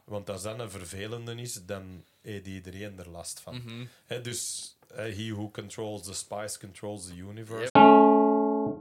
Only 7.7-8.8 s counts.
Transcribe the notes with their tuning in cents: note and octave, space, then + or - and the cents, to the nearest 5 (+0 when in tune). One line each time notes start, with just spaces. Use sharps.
A3 -25 C#4 +0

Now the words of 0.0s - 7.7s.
Want als dat een vervelende is, dan heeft iedereen er last van. Mhm. Dus he who controls the spice controls the universe.